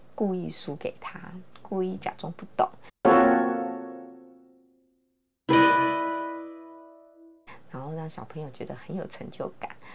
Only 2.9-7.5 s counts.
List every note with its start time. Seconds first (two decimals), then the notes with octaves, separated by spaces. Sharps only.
3.05 A#3 C4 F4 F#4 A4 C#5
5.49 E4 B4 D5 D#5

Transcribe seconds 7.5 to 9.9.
然后让小朋友觉得很有成就感，